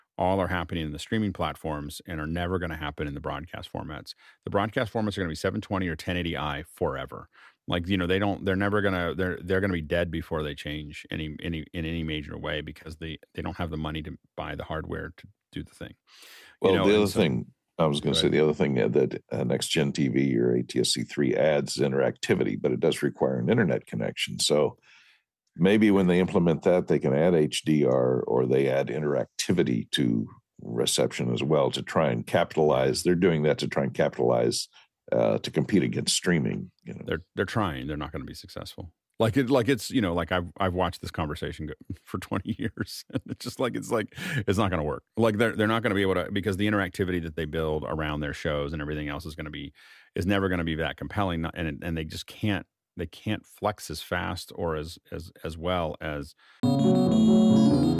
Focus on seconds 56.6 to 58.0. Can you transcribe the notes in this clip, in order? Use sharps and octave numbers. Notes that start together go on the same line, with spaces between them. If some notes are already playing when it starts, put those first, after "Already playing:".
C#3 B3
F#3 A3
B3
E2
A3
F#3
C#3
E4
D4
E2 C#4
B3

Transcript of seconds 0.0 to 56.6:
all are happening in the streaming platforms and are never going to happen in the broadcast formats. The broadcast formats are going to be 720 or 1080i forever. Like you know, they don't. They're never gonna. They're they're gonna be dead before they change any any in any major way because they they don't have the money to buy the hardware to do the thing. Well, you know, the other so, thing I was going to say the other thing that uh, next gen TV or ATSC three adds interactivity, but it does require an internet connection. So maybe when they implement that, they can add HDR or they add interactivity to reception as well to try and capitalize. They're doing that to try and capitalize uh, to compete against streaming. You know, they're they're trying. They're not going to be successful. Like it, like it's you know, like I've I've watched this conversation for twenty years, and it's just like it's like it's not going to work. Like they're they're not going to be able to because the interactivity that they build around their shows and everything else is going to be is never going to be that compelling, and and they just can't they can't flex as fast or as as as well as